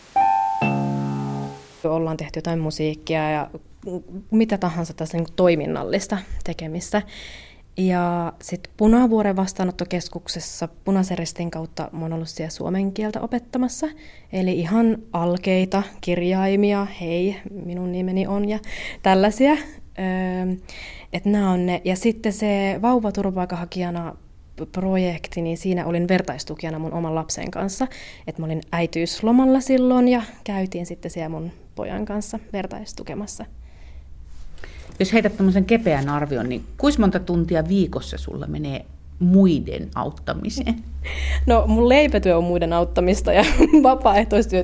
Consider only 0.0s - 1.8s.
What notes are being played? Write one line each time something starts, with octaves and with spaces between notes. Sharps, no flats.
G5 A5
C#2 E7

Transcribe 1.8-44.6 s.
ollaan tehty jotain musiikkia ja mitä tahansa tässä niin toiminnallista tekemistä. Ja sitten Punavuoren vastaanottokeskuksessa punaisen kautta mä oon ollut siellä suomen kieltä opettamassa. Eli ihan alkeita, kirjaimia, hei, minun nimeni on ja tällaisia. Öö, että nämä on ne. Ja sitten se vauva turvapaikanhakijana projekti, niin siinä olin vertaistukijana mun oman lapsen kanssa. Että mä olin äityyslomalla silloin ja käytiin sitten siellä mun pojan kanssa vertaistukemassa. Jos heität tämmöisen kepeän arvion, niin kuinka monta tuntia viikossa sulla menee muiden auttamiseen? No mun leipätyö on muiden auttamista ja vapaaehtoistyö